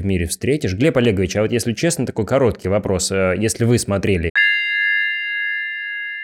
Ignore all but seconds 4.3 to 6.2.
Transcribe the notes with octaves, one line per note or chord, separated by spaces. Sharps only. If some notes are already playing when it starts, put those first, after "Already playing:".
G#6 A6 C7 F7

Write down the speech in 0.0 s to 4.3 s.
в мире встретишь. Глеб Олегович, а вот если честно, такой короткий вопрос. Э, если вы смотрели